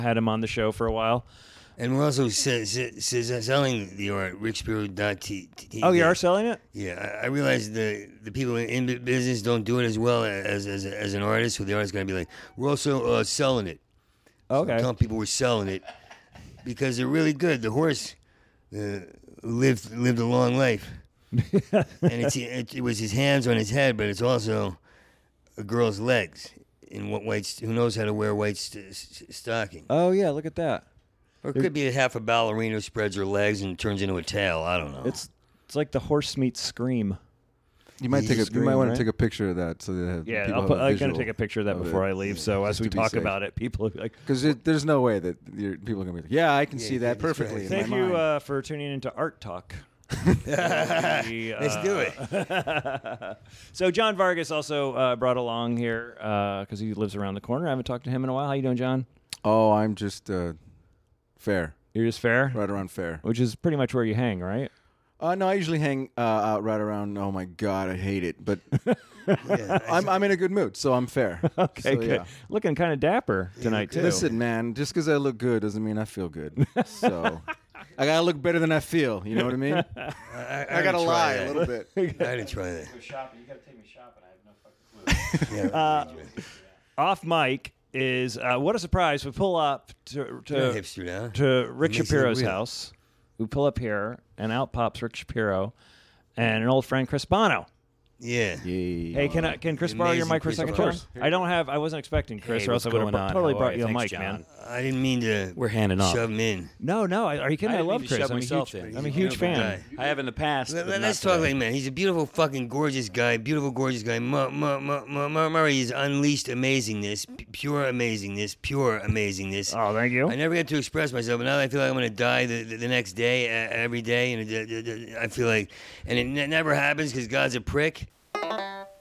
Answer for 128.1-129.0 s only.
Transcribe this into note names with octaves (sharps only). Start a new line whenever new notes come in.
G#4
E3
A3
G3